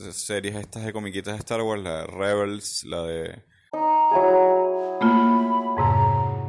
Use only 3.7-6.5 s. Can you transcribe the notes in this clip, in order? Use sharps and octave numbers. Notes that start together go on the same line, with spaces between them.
D#4 A#5
F#3 E4 G#4
A3 A#3 F4 B5
F2 G#2 C3 A#5